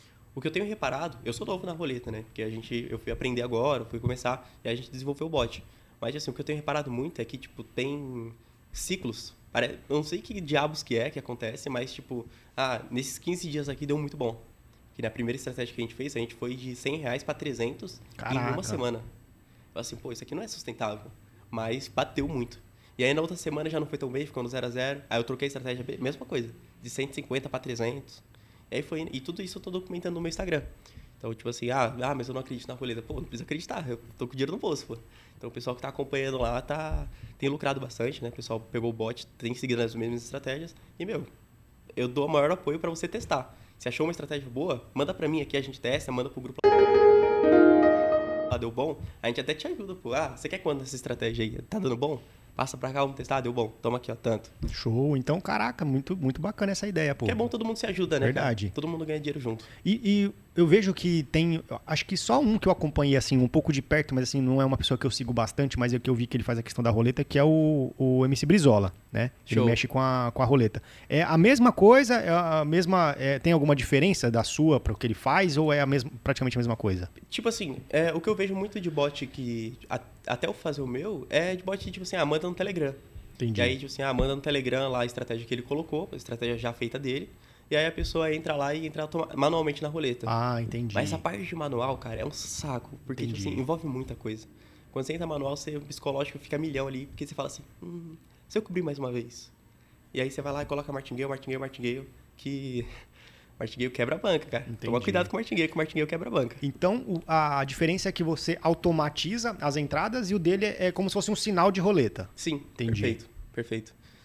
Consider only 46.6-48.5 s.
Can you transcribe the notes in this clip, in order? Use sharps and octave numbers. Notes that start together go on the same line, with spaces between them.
G#4
A#4
G#4
G#4
A#4
D#4
F4
D#5
D#5